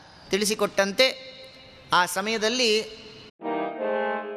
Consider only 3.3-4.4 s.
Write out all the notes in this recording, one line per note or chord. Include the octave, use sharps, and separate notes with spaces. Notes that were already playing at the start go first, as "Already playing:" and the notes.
E3 G3 A#3 D#4
G#3 A3 G#4 C5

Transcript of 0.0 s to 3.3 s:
ತಿಳಿಸಿಕೊಟ್ಟಂತೆ ಆ ಸಮಯದಲ್ಲಿ